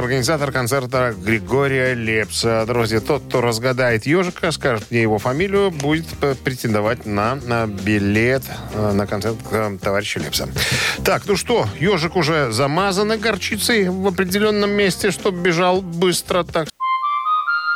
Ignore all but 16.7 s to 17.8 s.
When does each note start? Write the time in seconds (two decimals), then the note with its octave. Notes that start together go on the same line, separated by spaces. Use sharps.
16.80 C6
17.02 D6
17.25 D#6
17.47 F6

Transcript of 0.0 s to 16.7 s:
организатор концерта Григория Лепса. Друзья, тот, кто разгадает ежика, скажет мне его фамилию, будет претендовать на, на билет э, на концерт э, товарища Лепса. Так, ну что, ежик уже замазан горчицей в определенном месте, чтобы бежал быстро, так